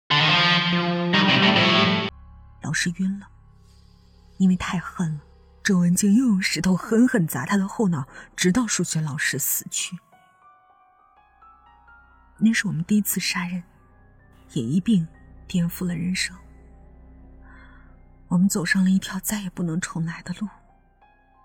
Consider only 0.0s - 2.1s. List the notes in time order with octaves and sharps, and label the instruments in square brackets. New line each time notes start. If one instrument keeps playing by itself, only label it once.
[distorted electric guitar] D3
D#3
F3
[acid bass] F3
[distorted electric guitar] D#3 [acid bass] G3
[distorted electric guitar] C3
[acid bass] G3
[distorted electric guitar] A2
[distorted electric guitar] A2 [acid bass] F3
[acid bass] G3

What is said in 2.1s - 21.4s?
老师晕了。因为太恨了，周文静又用石头狠狠砸他的后脑，直到数学老师死去。那是我们第一次杀人，也一并颠覆了人生。我们走上了一条再也不能重来的路。